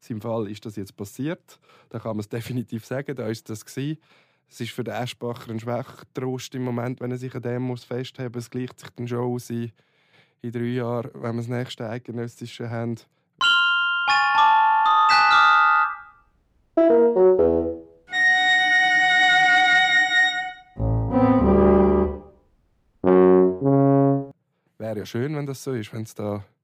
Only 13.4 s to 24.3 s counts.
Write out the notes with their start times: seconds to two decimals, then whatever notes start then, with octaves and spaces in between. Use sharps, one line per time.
13.41 C6 F6 F7 G7
14.08 G#5 C#6 A6 D#7
14.35 A5 D6
14.86 D#6
15.09 G#5 F#6 G6 B6 E7
15.31 D6 D#6 F6
16.77 E4
16.90 A#3
17.16 F#3
17.38 E2
18.12 F#5 A#6
20.78 A1
21.11 B3 C4
21.42 D2 G3
23.03 F#2
23.62 C#3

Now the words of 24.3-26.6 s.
Wäre ja schön, wenn das so ist, wenn es da